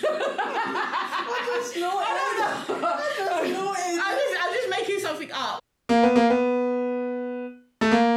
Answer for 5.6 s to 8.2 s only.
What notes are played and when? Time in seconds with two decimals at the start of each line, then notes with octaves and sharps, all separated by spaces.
5.89 A#3
6.03 B3
6.16 A#3
6.30 B3
7.81 A3
7.91 A#3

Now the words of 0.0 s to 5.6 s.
I just know. I don't know. I just know. I'm just, I'm just making something up.